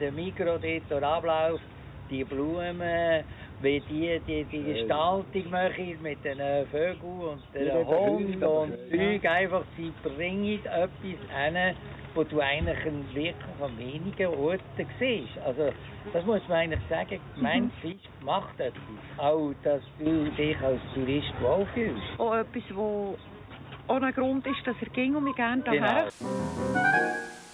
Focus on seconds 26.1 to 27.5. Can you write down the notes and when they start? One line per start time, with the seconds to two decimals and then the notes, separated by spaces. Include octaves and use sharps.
26.21 B2 G3 C4
26.39 E2
26.57 B2 G3 C4
26.74 D3 F#5
26.84 G5
26.93 F3 A#3 D#4 F#4 G#5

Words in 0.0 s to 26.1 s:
der Mikro dort abläuft, die Blumen wie die die, die Gestaltung machen mit den Vögeln und den Hunden und ja. Zeug. Einfach, sie bringen etwas hin, wo du eigentlich wirklich an wenigen Orten siehst. Also, das muss man eigentlich sagen. Mein Fisch macht etwas. Auch, dass du dich als Tourist wohlfühlst. Auch etwas, wo auch ein Grund ist, dass ihr ging und wir gerne hierher